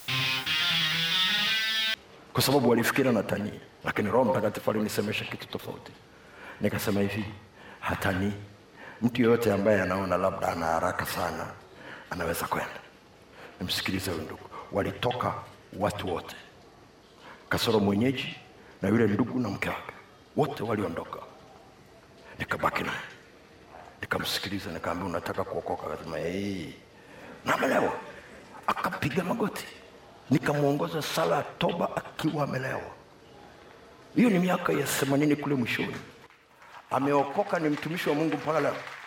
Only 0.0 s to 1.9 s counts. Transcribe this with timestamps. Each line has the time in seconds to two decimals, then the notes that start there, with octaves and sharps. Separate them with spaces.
0.09 C3
0.21 C3
0.47 D#3
0.60 F3
0.71 E3
0.81 D#3
0.92 E3
1.11 F#3
1.29 G#3
1.39 G#3
1.46 A3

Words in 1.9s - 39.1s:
kwa sababu walifikiri natania lakini roho mtakatifu alinisemesha kitu tofauti. Nikasema hivi hatanii mtu yoyote ambaye anaona labda ana haraka sana anaweza kwenda. Nimsikilize huyu ndugu. Walitoka watu wote kasoro mwenyeji na yule ndugu na mke wake wote waliondoka. Nikabaki naye nikamsikiliza nikaambia unataka kuokoka? Akasema hey. namelewa akapiga magoti nikamwongoza sala ya toba akiwa amelewa. Hiyo ni miaka ya themanini kule mwishoni. Ameokoka ni mtumishi wa mungu mpaka leo.